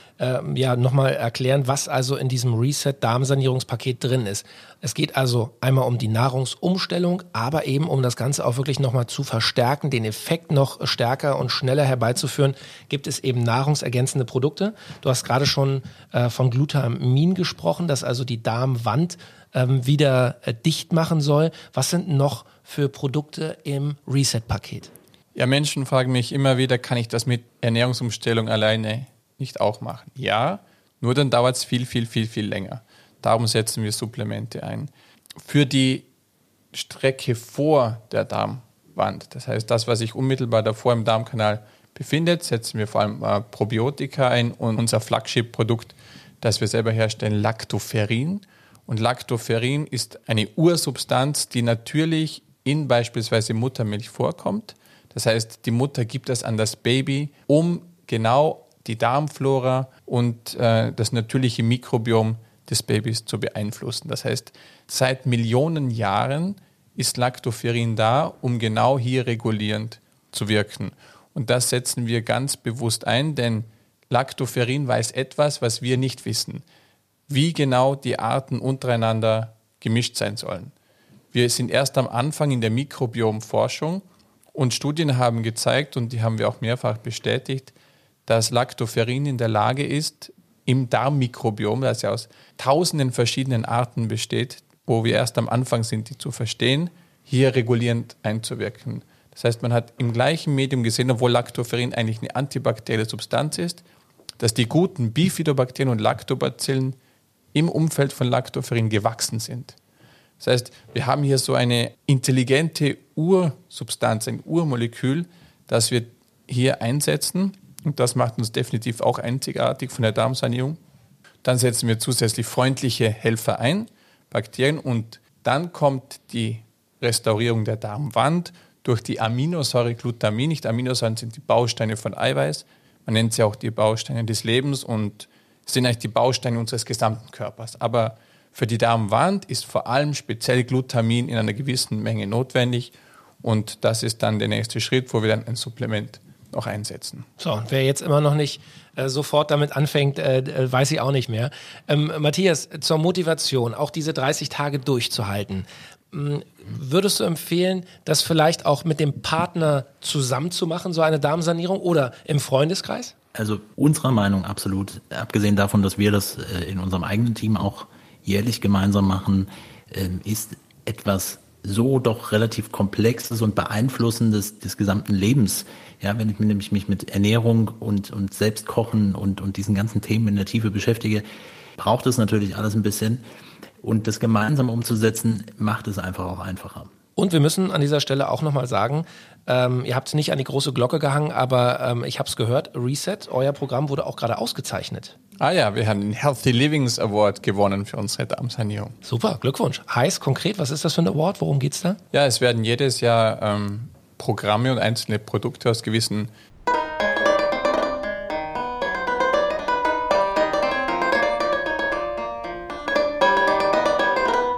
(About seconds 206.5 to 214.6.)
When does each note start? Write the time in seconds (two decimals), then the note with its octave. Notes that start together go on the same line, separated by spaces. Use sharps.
206.67 B4
206.74 D#4 A#4
207.00 G#3 C#5
207.16 C#5
207.26 D#3 D5
207.39 D5
207.52 C4
207.65 D5
207.74 D#5
207.78 D4
207.83 D5
208.03 G#3
208.30 D#3
208.55 B3
208.82 F#3 C#5
208.95 C5
209.07 B3 B4
209.20 C5
209.33 F#3 D5
209.50 D#5
209.59 D4
209.68 B4
209.85 D#4 B4
210.11 G3 D5
210.36 D#3 D#5
210.53 D5
210.63 C4
210.71 C#5
210.88 F3 A#4
211.02 C5
211.12 A#3 C#5
211.23 D5
211.40 F3 D5
211.53 C#5
211.66 D#4 C#5
211.79 C#5
211.92 F3 D5
212.17 A#3
212.44 F3
212.70 D4
212.88 C#5
212.95 D4 D5
213.21 G3 C#5
213.37 C#5
213.47 D#3 D5
213.60 D5
213.73 B3 D#5
213.86 D5
213.99 G3 C#5
214.16 C5
214.25 B3 A#4
214.34 B4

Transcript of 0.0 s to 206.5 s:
ähm, ja, noch erklären, was also in diesem Reset-Darmsanierungspaket drin ist. Es geht also einmal um die Nahrungsumstellung, aber eben um das Ganze auch wirklich nochmal zu verstärken, den Effekt noch stärker und schneller herbeizuführen, gibt es eben nahrungsergänzende Produkte. Du hast gerade schon äh, von Glutamin gesprochen, das also die Darmwand ähm, wieder äh, dicht machen soll. Was sind noch für Produkte im Reset-Paket? Ja, Menschen fragen mich immer wieder, kann ich das mit Ernährungsumstellung alleine nicht auch machen? Ja, nur dann dauert es viel, viel, viel, viel länger. Darum setzen wir Supplemente ein. Für die Strecke vor der Darmwand, das heißt das, was sich unmittelbar davor im Darmkanal befindet, setzen wir vor allem äh, Probiotika ein und unser Flagship-Produkt, das wir selber herstellen, Lactoferrin. Und Lactoferrin ist eine Ursubstanz, die natürlich in beispielsweise Muttermilch vorkommt das heißt, die Mutter gibt das an das Baby, um genau die Darmflora und äh, das natürliche Mikrobiom des Babys zu beeinflussen. Das heißt, seit Millionen Jahren ist Lactoferrin da, um genau hier regulierend zu wirken. Und das setzen wir ganz bewusst ein, denn Lactoferrin weiß etwas, was wir nicht wissen. wie genau die Arten untereinander gemischt sein sollen. Wir sind erst am Anfang in der Mikrobiomforschung und Studien haben gezeigt, und die haben wir auch mehrfach bestätigt, dass Lactoferrin in der Lage ist, im Darmmikrobiom, das ja aus tausenden verschiedenen Arten besteht, wo wir erst am Anfang sind, die zu verstehen, hier regulierend einzuwirken. Das heißt, man hat im gleichen Medium gesehen, obwohl Lactoferrin eigentlich eine antibakterielle Substanz ist, dass die guten Bifidobakterien und Lactobacillen im Umfeld von Lactoferrin gewachsen sind. Das heißt, wir haben hier so eine intelligente Ursubstanz, ein Urmolekül, das wir hier einsetzen. Und das macht uns definitiv auch einzigartig von der Darmsanierung. Dann setzen wir zusätzlich freundliche Helfer ein, Bakterien, und dann kommt die Restaurierung der Darmwand durch die Aminosäure Glutamin. Nicht Aminosäuren sind die Bausteine von Eiweiß. Man nennt sie auch die Bausteine des Lebens und sind eigentlich die Bausteine unseres gesamten Körpers. Aber für die Darmwand ist vor allem speziell Glutamin in einer gewissen Menge notwendig. Und das ist dann der nächste Schritt, wo wir dann ein Supplement noch einsetzen. So, und wer jetzt immer noch nicht äh, sofort damit anfängt, äh, äh weiß ich auch nicht mehr. Ähm, Matthias, zur Motivation, auch diese 30 Tage durchzuhalten. Hm, würdest du empfehlen, das vielleicht auch mit dem Partner zusammen zu machen, so eine Darmsanierung oder im Freundeskreis? Also unserer Meinung absolut, abgesehen davon, dass wir das äh, in unserem eigenen Team auch jährlich gemeinsam machen, ähm, ist etwas so doch relativ komplexes und beeinflussendes des gesamten Lebens. Ja, wenn ich mich, mich mit Ernährung und, und Selbstkochen und, und diesen ganzen Themen in der Tiefe beschäftige, braucht es natürlich alles ein bisschen. Und das gemeinsam umzusetzen, macht es einfach auch einfacher. Und wir müssen an dieser Stelle auch nochmal sagen, ähm, ihr habt nicht an die große Glocke gehangen, aber ähm, ich habe es gehört, Reset, euer Programm wurde auch gerade ausgezeichnet. Ah ja, wir haben den Healthy Livings Award gewonnen für unsere Darmsanierung. Super, Glückwunsch. Heißt konkret, was ist das für ein Award? Worum geht es da? Ja, es werden jedes Jahr ähm, Programme und einzelne Produkte aus gewissen